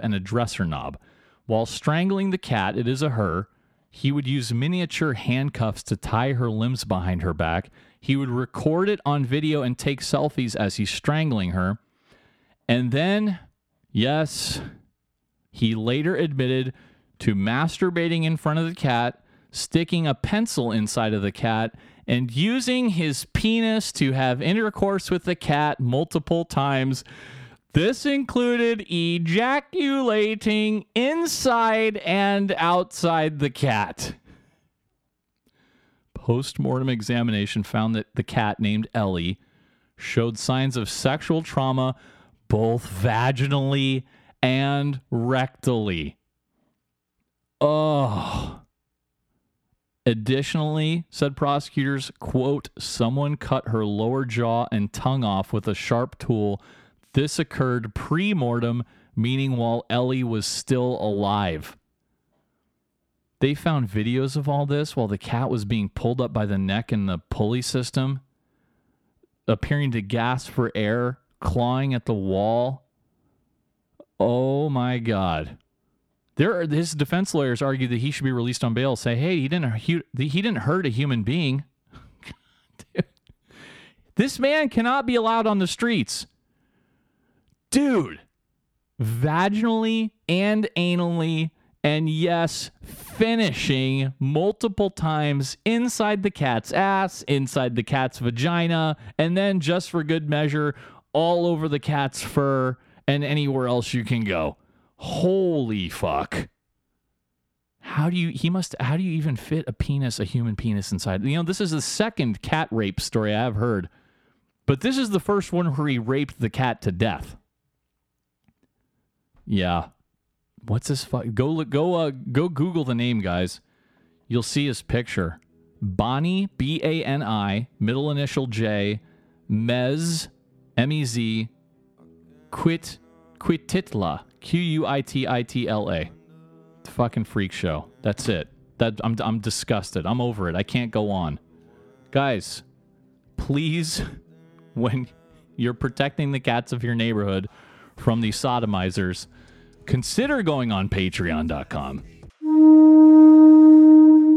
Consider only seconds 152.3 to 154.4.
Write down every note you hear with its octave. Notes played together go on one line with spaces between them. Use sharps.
D#4
D#4